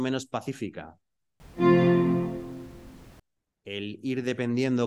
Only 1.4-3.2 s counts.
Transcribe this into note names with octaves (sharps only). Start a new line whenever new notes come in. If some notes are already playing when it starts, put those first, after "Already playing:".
C3 F3 A3 C4 F4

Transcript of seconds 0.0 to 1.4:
menos pacífica